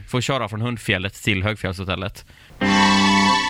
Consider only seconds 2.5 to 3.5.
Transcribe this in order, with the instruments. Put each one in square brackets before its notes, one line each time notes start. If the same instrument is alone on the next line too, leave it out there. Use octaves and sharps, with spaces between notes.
[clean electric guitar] G2 C4 [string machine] A5 B5 C#6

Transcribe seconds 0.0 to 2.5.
För att köra från Hundfjället till Högfjällshotellet.